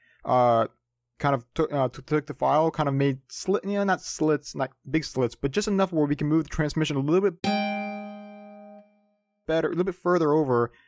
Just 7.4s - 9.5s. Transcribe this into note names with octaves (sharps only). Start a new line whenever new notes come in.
G#3 G5